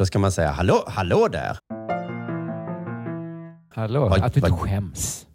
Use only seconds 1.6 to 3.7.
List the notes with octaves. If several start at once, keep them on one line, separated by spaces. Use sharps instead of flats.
A2
F3 D5 F5
A#2
E3
A2
F3
A#2
E3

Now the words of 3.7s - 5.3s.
Hallå, Vad- att du inte vad- skäms.